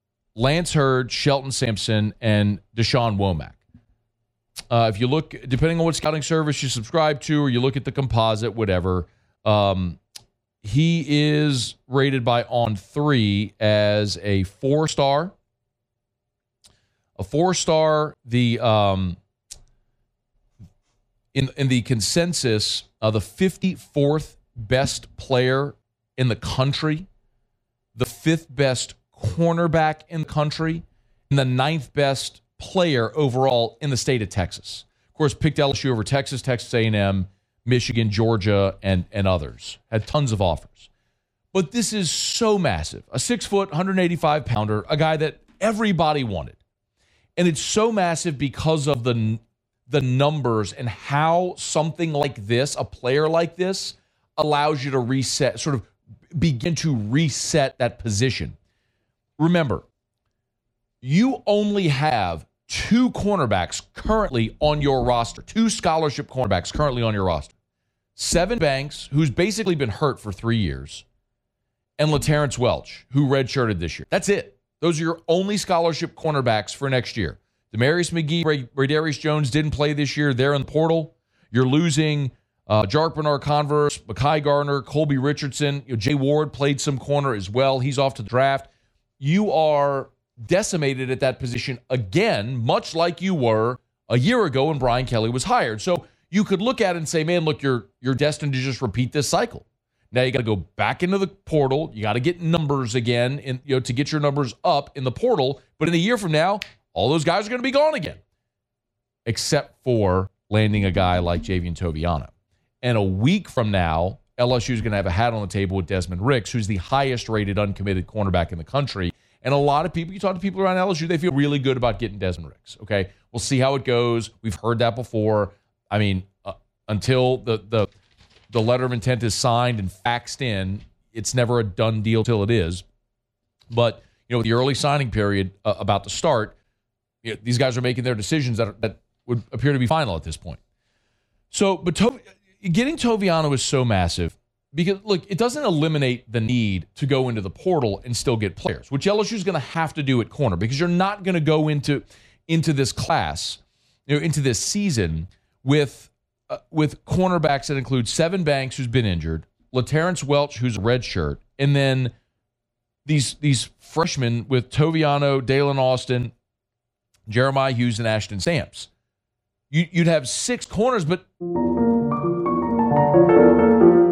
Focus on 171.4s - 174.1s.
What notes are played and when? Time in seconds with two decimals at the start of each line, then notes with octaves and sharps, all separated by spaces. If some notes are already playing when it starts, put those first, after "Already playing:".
Already playing: F3
171.55 E2 A#5
171.77 A#3 A#5
172.01 D3
172.11 D6
172.23 F3
172.46 E2 C#6
172.62 A#5
172.68 A#3
172.79 A5
172.91 D3
172.96 A#5
173.14 F3 C#5
173.29 A4
173.36 E2 A#4
173.58 A#3 A4
173.81 F3 G4